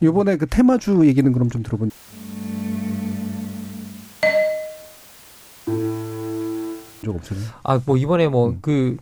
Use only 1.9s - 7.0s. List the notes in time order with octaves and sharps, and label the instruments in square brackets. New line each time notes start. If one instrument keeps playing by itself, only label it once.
[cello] G2 A3
[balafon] D#5
[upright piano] A2